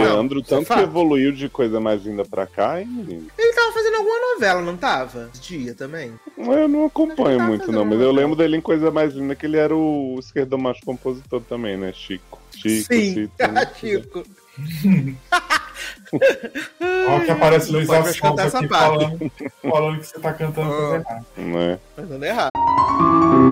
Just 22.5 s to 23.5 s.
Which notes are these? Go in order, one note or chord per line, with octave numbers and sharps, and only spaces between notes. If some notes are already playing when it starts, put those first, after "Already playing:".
A#5
B5
C6
C#6
E3 D6
C#6
C3